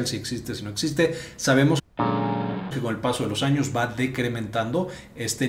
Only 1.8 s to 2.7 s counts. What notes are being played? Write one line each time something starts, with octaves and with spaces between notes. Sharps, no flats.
G2 A#2 D3 F#3 G#3 C#4